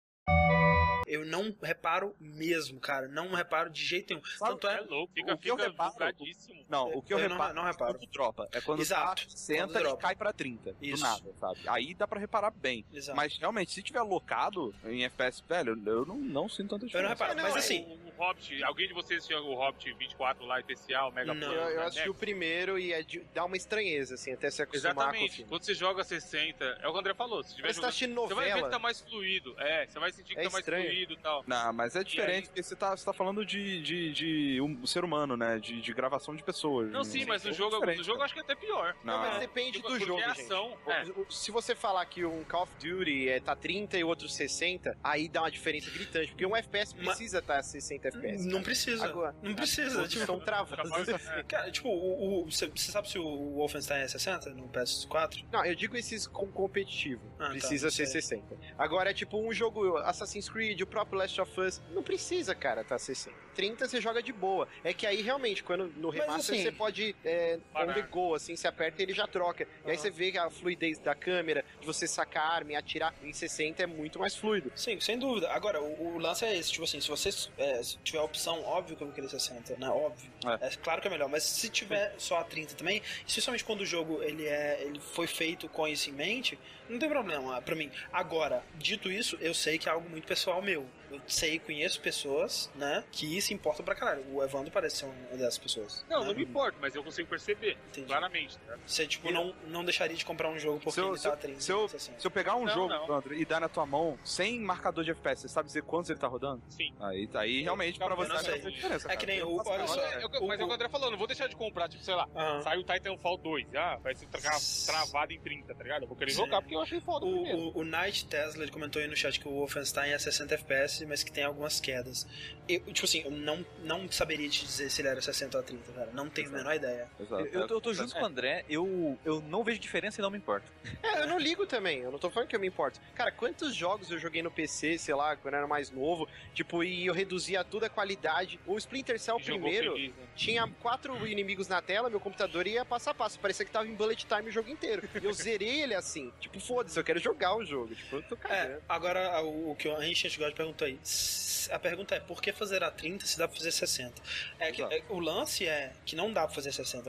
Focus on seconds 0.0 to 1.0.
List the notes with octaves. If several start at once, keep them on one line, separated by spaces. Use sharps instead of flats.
E2 D5 F#5
B4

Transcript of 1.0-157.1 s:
Eu não reparo mesmo, cara. Não reparo de jeito nenhum. Sabe- Tanto É é. louco, fica, o que eu reparo-. Não, o que eu, Eu não- reparo não reparo. é quando dropa. É quando Exato, tá 60 quando e cai pra 30. Isso. Do nada, sabe? Aí dá pra reparar bem. Exato. Mas realmente, se tiver locado em FPS, velho, eu não, não sinto tanta Eu não diferença. reparo, mas assim. O, o Hobbit, alguém de vocês assistiu o Hobbit 24 lá, especial, Mega Não. Plus, Eu, eu né? assisti o primeiro e é de, dá uma estranheza, assim, até se acostumar com o Exatamente. filme. Quando você joga 60, é o que o André falou. Se tiver Mas você tá jogando, assistindo você vai ver que novela. tá mais fluido. É, você vai sentir que É tá mais estranho. fluido e tal. Não, mas é aí? diferente, porque você tá, você tá falando de, de, de um ser humano, né? De, de gravação de pessoas. Não, sim, mas no jogo, diferente, no jogo eu acho que é até pior. Não, Mas depende Tipo, do porque jogo, é gente. ação. É. O- Se você falar que um Call of Duty é, tá 30 e o outro 60, aí dá uma diferença gritante, porque um FPS Mas- precisa estar a 60 FPS. Não precisa. Agora, não precisa. Tipo, estão travados. É. Cara, tipo, o, o- você, você sabe se o Wolfenstein é 60 no PS4? Não, eu digo esses com competitivo. Ah, tá, precisa não ser sei. 60. Agora, é tipo um jogo Assassin's Creed, o próprio Last of Us, não precisa, cara, tá 60. 30 você joga de boa. É que aí realmente, quando no Mas, remaster assim, você pode é, on parar. the go, assim, você aperta e ele já troca. E aí você vê que a fluidez da câmera, de você sacar a arma e atirar em 60 é muito mais fluido. Sim, sem dúvida. Agora, o, o lance é esse, tipo assim, se você é, se tiver a opção, óbvio que eu vou querer 60, né? Óbvio. É. claro que é melhor, mas se tiver só a 30 também, especialmente quando o jogo ele é ele foi feito com isso em mente, não tem problema pra mim. Agora, dito isso, eu sei que é algo muito pessoal meu. Eu sei, conheço pessoas, né, que se importam pra caralho. O Evandro parece ser uma dessas pessoas. Não, né? não me importo, mas eu consigo perceber, Entendi. claramente. Né? Você, tipo, não, não deixaria de comprar um jogo porque Se eu, ele se, tá 30, se eu, 60. se eu pegar um Não, jogo, não. Evandro, e dar na tua mão sem marcador de FPS, você sabe dizer quantos ele tá rodando? Sim. Aí, aí realmente, pra você não sei. diferença. É que nem o- olha só. É, eu- mas é o que o André falou, não vou deixar de comprar, tipo, sei lá, Aham. sai o Titanfall 2, ah, vai ser tra- travado em 30, tá ligado? Eu vou querer Sim. jogar porque eu achei foda o. O, o, o Knight Tesla ele comentou aí no chat que o Wolfenstein é 60 FPS, mas que tem algumas quedas. Eu, tipo assim, eu não, não saberia te dizer se ele era 60 ou 30, cara. Não tenho a menor ideia. Exato. Eu, eu tô junto com o André, eu, eu não vejo diferença e não me importo. É, eu não ligo também, eu não tô falando que eu me importo. Cara, quantos jogos eu joguei no PC, sei lá, quando eu era mais novo, tipo, e eu reduzia tudo a qualidade. O Splinter Cell E primeiro feliz, né? tinha quatro inimigos na tela, meu computador ia passo a passo, parecia que tava em bullet time o jogo inteiro. E eu zerei ele assim, tipo, foda-se, eu quero jogar o jogo, tipo, eu tô cagando. É, agora o, o que o Ancient God perguntou aí. A pergunta é, por que fazer a 30 se dá pra fazer 60? É que, é, o lance é que não dá pra fazer 60.